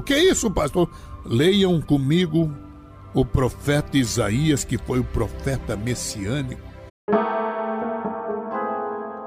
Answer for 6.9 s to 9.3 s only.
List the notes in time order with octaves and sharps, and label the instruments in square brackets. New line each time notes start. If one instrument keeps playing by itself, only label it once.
[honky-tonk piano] G#3
[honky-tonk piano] A3 [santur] B3 E4 G4 A#4
[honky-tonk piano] A#3
A3
G#3
[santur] C4 E4 G#4 B4